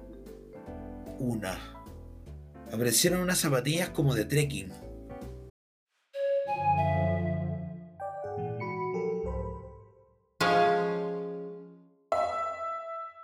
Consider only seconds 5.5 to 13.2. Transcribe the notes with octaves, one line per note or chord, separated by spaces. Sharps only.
C#5
F#2 D3 F3 G#5
E5
D5 G5
G#2 G#4 F#5
A#2 E3 G#3
F#4 B5 C#7
F3 F#3 G4 A4 A#4
C2 G#2 C5 B5
F3 G#3 C#4 C#5 F5
E5